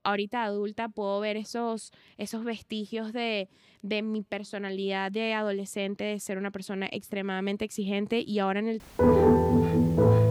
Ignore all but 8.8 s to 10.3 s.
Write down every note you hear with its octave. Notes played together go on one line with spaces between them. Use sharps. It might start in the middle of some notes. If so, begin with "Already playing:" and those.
E2 B4
A4
G4
E2 A4
E2
E2
A2 B4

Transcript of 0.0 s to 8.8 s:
Ahorita adulta puedo ver esos, esos vestigios de, de mi personalidad de adolescente, de ser una persona extremadamente exigente y ahora en el